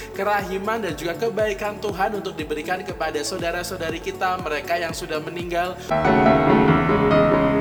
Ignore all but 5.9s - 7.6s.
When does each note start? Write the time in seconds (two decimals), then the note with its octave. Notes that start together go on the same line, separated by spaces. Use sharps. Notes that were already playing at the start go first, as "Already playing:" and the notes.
Already playing: D#2 E5
6.04 C#3 F#3 A3 F#5
6.26 D#2 E5
6.47 C#3 F#3 A3
6.68 E2
6.89 C#3 G#3
7.11 E2 D#5
7.31 C#3 G#3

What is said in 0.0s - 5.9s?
kerahiman dan juga kebaikan Tuhan untuk diberikan kepada saudara-saudari kita mereka yang sudah meninggal